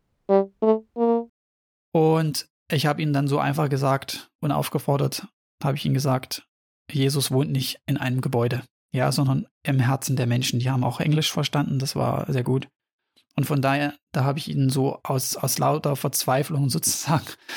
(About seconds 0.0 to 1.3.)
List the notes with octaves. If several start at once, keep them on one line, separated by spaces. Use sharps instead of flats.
G3
A3
A#3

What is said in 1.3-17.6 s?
Und ich habe ihnen dann so einfach gesagt und aufgefordert, habe ich ihnen gesagt, Jesus wohnt nicht in einem Gebäude, ja, sondern im Herzen der Menschen. Die haben auch Englisch verstanden, das war sehr gut. Und von daher, da habe ich ihnen so aus, aus lauter Verzweiflung sozusagen